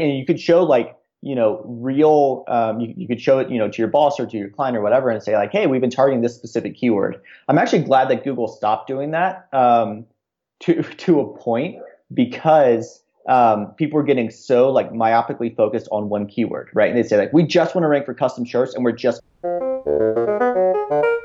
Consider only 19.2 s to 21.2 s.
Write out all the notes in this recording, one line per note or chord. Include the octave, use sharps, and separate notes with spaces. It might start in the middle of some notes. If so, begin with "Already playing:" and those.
F3
C4
D2
A2
A#2
G#3
B3
F#3
G#4
D3
A#4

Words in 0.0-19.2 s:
And you could show like you know, real, um, you, you could show it, you know, to your boss or to your client or whatever and say like, hey, we've been targeting this specific keyword. I'm actually glad that Google stopped doing that um, to, to a point because um, people were getting so like myopically focused on one keyword, right? And they say like, we just want to rank for custom shirts and we're just